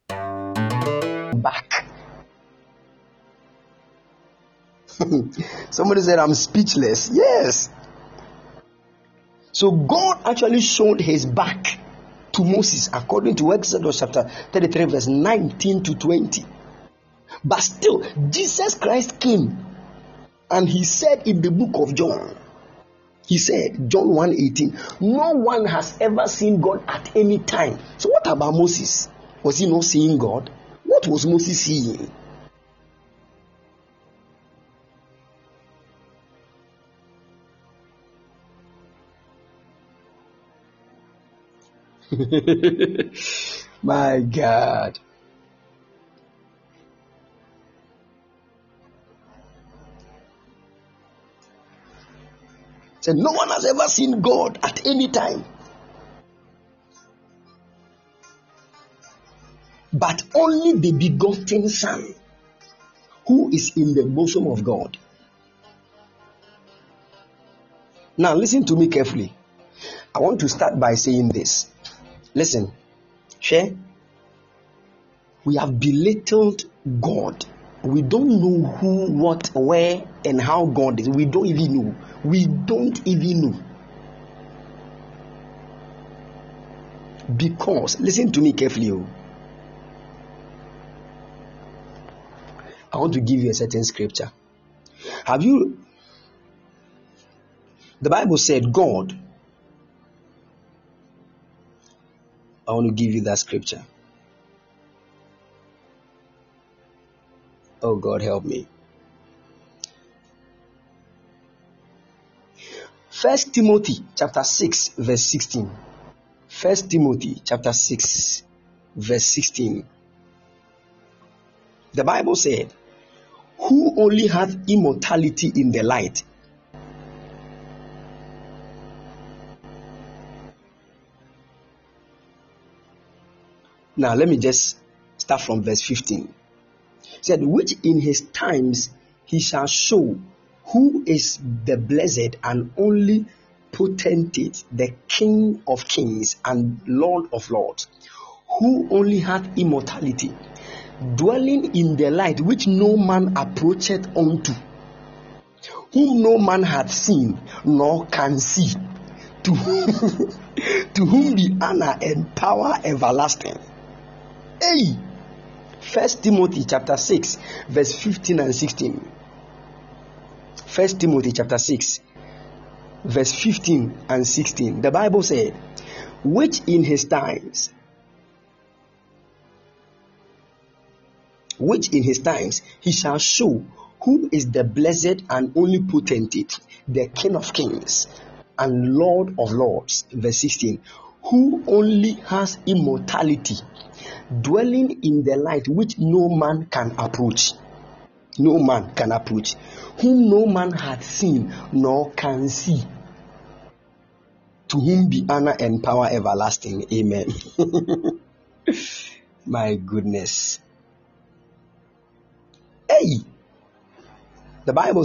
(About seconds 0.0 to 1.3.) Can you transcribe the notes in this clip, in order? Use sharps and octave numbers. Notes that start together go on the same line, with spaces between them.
G2
A2
B2
E3
D3
E3